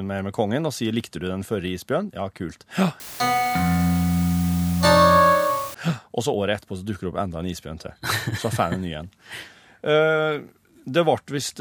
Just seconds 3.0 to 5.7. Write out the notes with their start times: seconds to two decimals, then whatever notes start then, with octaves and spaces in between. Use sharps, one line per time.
3.20 B3
3.55 F2
4.83 D4 D#4 C#5 A5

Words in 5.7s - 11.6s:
Og så året etterpå så dukker det opp enda en isbjørn til. Så er han en ny en. Eh, det ble visst